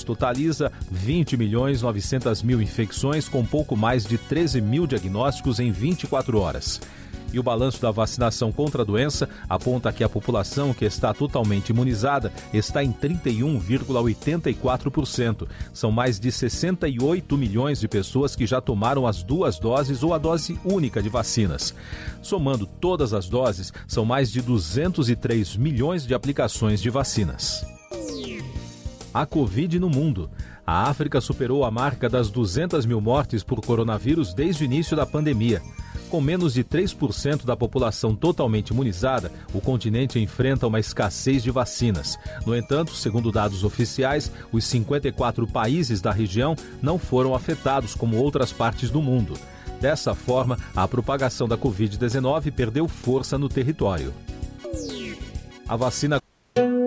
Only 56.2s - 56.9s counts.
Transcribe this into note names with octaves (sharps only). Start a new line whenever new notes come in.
B3